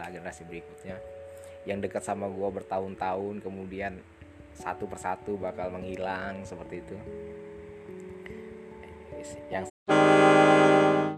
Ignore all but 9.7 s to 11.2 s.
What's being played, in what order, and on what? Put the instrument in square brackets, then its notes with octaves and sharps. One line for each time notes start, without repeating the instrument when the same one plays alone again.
[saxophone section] G2 D#3 G#3 C4 G4 D5